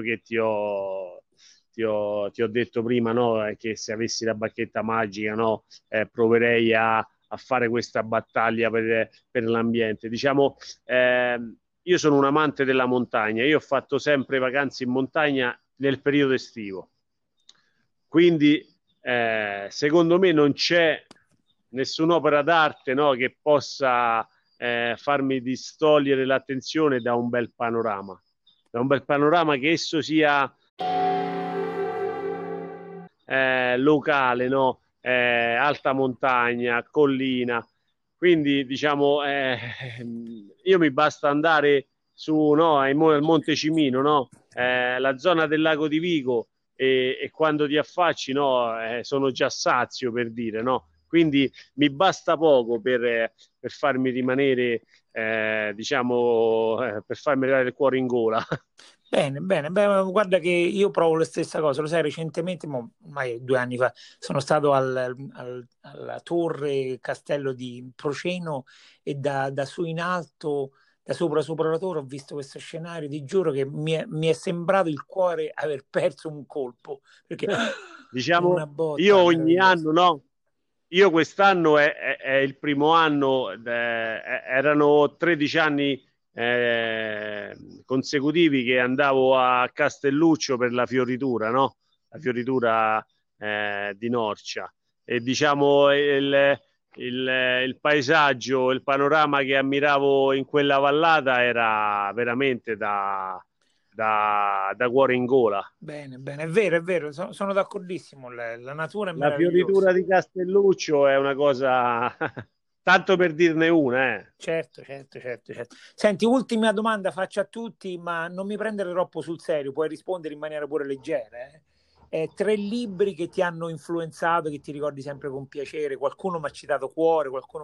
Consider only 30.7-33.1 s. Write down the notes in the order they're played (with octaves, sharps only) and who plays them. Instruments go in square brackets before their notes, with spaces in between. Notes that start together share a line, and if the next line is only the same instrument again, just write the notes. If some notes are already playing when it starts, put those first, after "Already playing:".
[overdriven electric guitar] F3 C#4 [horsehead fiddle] G4 [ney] A4 [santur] F#5